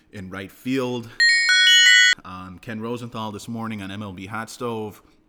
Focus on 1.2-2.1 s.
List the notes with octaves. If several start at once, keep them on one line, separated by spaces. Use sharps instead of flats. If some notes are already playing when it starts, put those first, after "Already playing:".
Already playing: A#6
C#7
F#6
F#7
B6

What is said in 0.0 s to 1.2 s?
in right field.